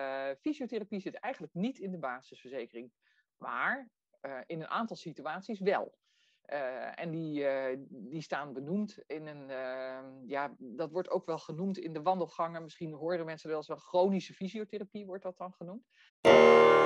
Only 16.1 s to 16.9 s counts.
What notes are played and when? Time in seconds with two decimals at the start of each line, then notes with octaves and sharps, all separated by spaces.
16.25 D#2 A#2 D#3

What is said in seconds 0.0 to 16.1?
fysiotherapie zit eigenlijk niet in de basisverzekering maar uh, in een aantal situaties wel. Uh, en die, uh, die staan benoemd in een, ja, dat wordt ook wel genoemd in de wandelgangen. Misschien horen mensen wel eens wel chronische fysiotherapie, wordt dat dan genoemd.